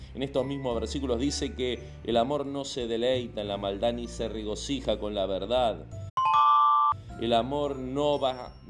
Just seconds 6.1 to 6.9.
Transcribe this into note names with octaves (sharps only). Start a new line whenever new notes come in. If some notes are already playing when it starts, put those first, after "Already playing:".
C6
A5
D6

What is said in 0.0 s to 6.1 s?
en estos mismos versículos dice que el amor no se deleita en la maldad ni se regocija con la verdad.